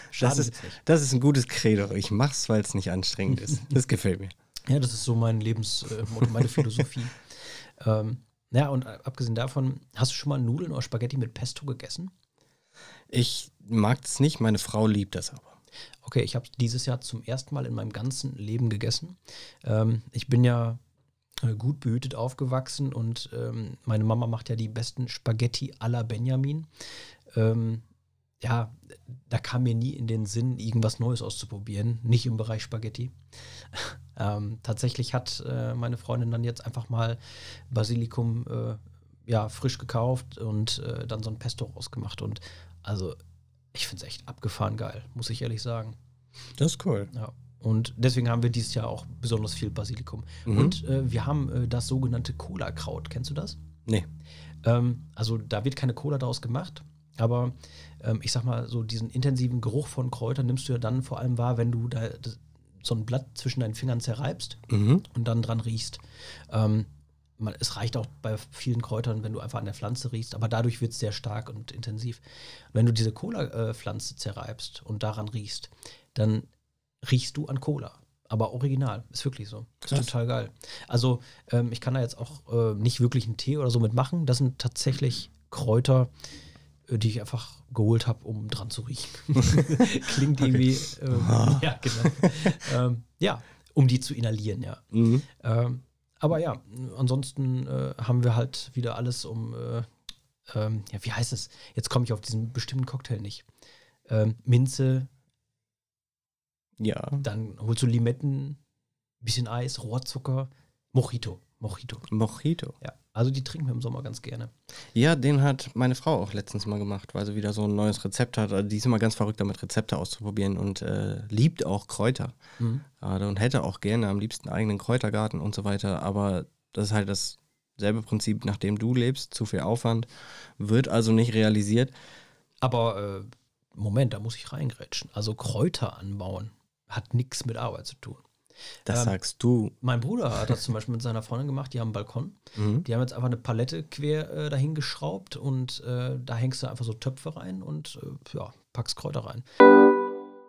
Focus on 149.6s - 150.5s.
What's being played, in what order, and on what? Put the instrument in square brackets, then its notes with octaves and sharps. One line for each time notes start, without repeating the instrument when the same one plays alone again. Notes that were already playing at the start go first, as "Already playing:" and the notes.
Already playing: [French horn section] G3 B3 D4 G4 [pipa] B4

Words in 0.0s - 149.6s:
Schaden das, ist, nicht. das ist ein gutes Credo. Ich mach's, weil es nicht anstrengend ist. Das gefällt mir. Ja, das ist so mein Lebens, äh, meine Philosophie. ähm, ja, und abgesehen davon, hast du schon mal Nudeln oder Spaghetti mit Pesto gegessen? Ich mag es nicht, meine Frau liebt das aber. Okay, ich habe dieses Jahr zum ersten Mal in meinem ganzen Leben gegessen. Ähm, ich bin ja äh, gut behütet aufgewachsen und ähm, meine Mama macht ja die besten Spaghetti alla Benjamin. Ähm, ja, da kam mir nie in den Sinn, irgendwas Neues auszuprobieren, nicht im Bereich Spaghetti. ähm, tatsächlich hat äh, meine Freundin dann jetzt einfach mal Basilikum äh, ja, frisch gekauft und äh, dann so ein Pesto rausgemacht. Und also, ich finde es echt abgefahren geil, muss ich ehrlich sagen. Das ist cool. Ja. Und deswegen haben wir dieses Jahr auch besonders viel Basilikum. Mhm. Und äh, wir haben äh, das sogenannte Cola-Kraut. Kennst du das? Nee. Ähm, also da wird keine Cola daraus gemacht, aber ähm, ich sag mal, so diesen intensiven Geruch von Kräutern nimmst du ja dann vor allem wahr, wenn du da so ein Blatt zwischen deinen Fingern zerreibst mhm. und dann dran riechst. Ähm, man, es reicht auch bei vielen Kräutern, wenn du einfach an der Pflanze riechst, aber dadurch wird es sehr stark und intensiv. Wenn du diese Cola-Pflanze zerreibst und daran riechst, dann riechst du an Cola. Aber original, ist wirklich so. Ist total geil. Also, ähm, ich kann da jetzt auch äh, nicht wirklich einen Tee oder so mitmachen. Das sind tatsächlich Kräuter, äh, die ich einfach geholt habe, um dran zu riechen. Klingt irgendwie. Ähm, ja, genau. ähm, ja, um die zu inhalieren, ja. Mhm. Ähm, aber ja, ansonsten äh, haben wir halt wieder alles um, äh, ähm, ja, wie heißt es? Jetzt komme ich auf diesen bestimmten Cocktail nicht. Ähm, Minze. Ja. Dann holst du Limetten, bisschen Eis, Rohrzucker, Mojito. Mojito. Mojito. Ja. Also die trinken wir im Sommer ganz gerne. Ja, den hat meine Frau auch letztens mal gemacht, weil sie wieder so ein neues Rezept hat. Also die ist immer ganz verrückt damit, Rezepte auszuprobieren und äh, liebt auch Kräuter. Mhm. Gerade und hätte auch gerne am liebsten einen eigenen Kräutergarten und so weiter. Aber das ist halt dasselbe Prinzip, nach dem du lebst. Zu viel Aufwand wird also nicht realisiert. Aber äh, Moment, da muss ich reingrätschen. Also Kräuter anbauen hat nichts mit Arbeit zu tun. Das ähm, sagst du. Mein Bruder hat das zum Beispiel mit seiner Freundin gemacht, die haben einen Balkon. Mhm. Die haben jetzt einfach eine Palette quer äh, dahin geschraubt und äh, da hängst du einfach so Töpfe rein und äh, ja, packst Kräuter rein.